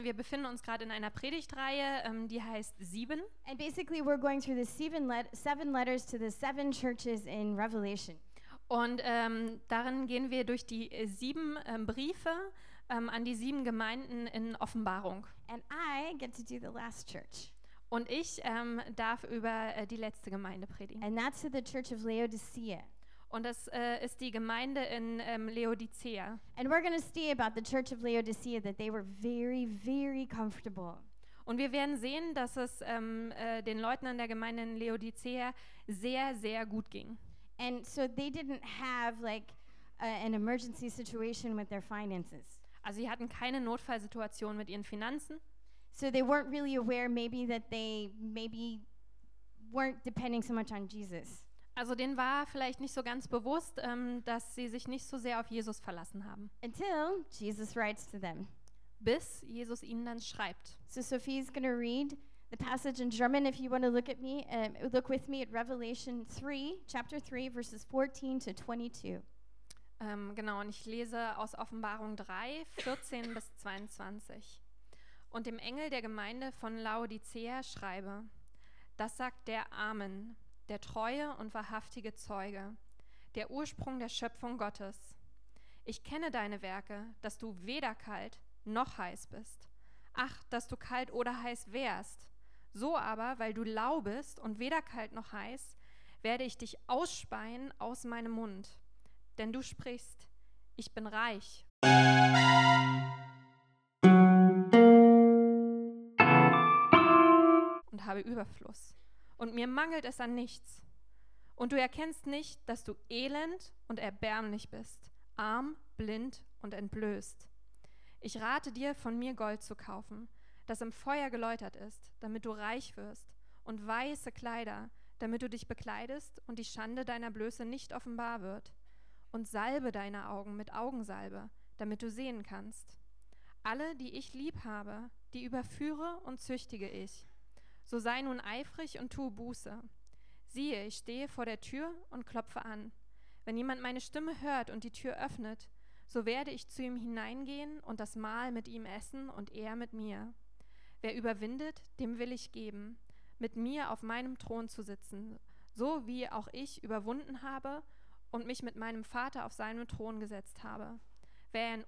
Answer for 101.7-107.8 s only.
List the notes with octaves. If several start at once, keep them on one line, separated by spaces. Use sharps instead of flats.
C3 F#5 G#5
F5 A#5 B5
F#3
A#3
C#3 E3 B3 F4 A4
D6
E4 F4 C6 D6 E6